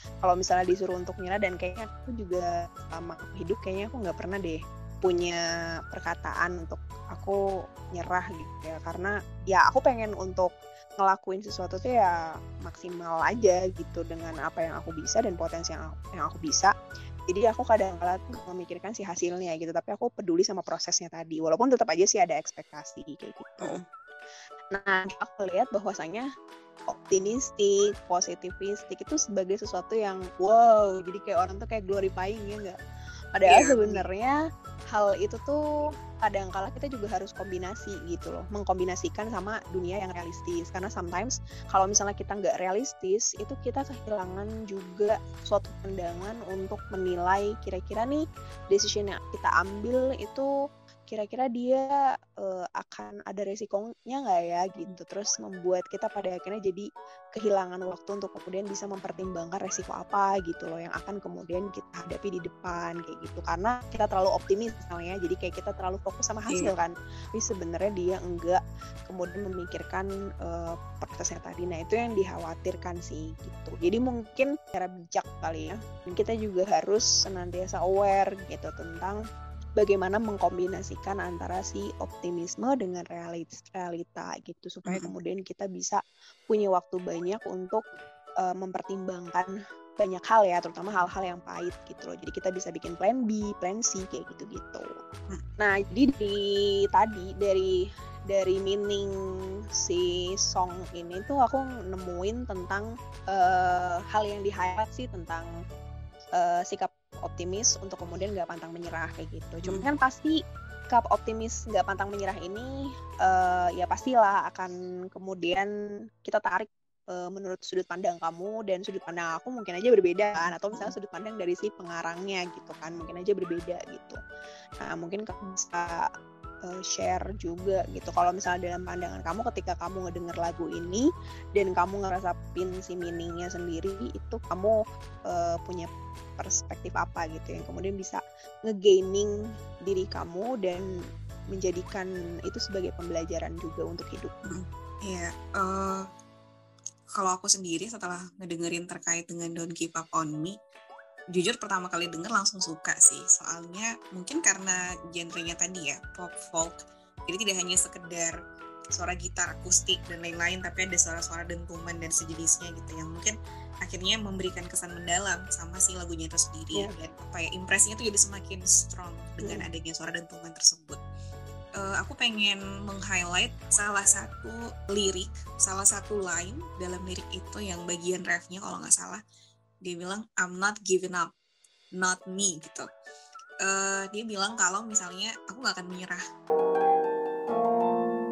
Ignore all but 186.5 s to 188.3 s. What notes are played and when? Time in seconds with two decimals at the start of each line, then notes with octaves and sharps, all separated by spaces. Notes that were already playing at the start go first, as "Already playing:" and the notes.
Already playing: C3 D#3 F#3
186.59 G#5
186.75 G5
186.81 G#5
187.04 A5
187.26 A5
187.47 A#2 F3 A3 G#5
187.64 A#5
187.80 A5